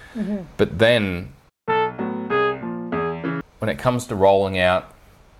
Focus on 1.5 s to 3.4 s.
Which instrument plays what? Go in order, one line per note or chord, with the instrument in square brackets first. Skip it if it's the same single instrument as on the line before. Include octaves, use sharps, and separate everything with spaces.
[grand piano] B1 [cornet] A4
[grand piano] A2 F#3 B3
[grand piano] C2 [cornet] G#4
[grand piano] A#2 F3
[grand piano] E2 [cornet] G#4
[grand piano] C#3 E3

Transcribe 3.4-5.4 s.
when it comes to rolling out